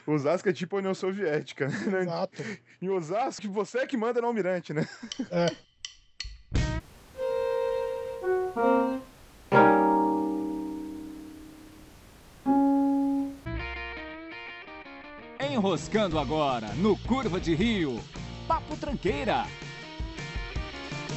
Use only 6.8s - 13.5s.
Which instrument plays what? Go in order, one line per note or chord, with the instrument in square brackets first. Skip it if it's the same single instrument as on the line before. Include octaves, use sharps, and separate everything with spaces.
[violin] A#4 C5
[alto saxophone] F#4
[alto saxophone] A#3 [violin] C4 C5
[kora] G3 A#3 C#4 D#4
[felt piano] C#4